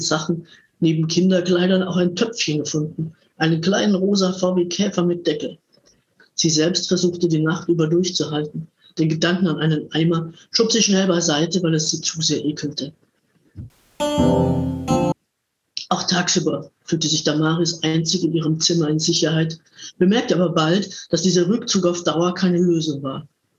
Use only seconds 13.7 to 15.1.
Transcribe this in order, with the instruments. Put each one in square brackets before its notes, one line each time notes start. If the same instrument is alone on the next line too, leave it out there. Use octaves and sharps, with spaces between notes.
[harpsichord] D4
[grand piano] F2 C3 E3
[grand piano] D3 F3 [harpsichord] C4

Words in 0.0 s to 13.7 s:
Sachen neben Kinderkleidern auch ein Töpfchen gefunden, einen kleinen rosa VW Käfer mit Deckel. Sie selbst versuchte die Nacht über durchzuhalten. Den Gedanken an einen Eimer schob sie schnell beiseite, weil es sie zu sehr ekelte.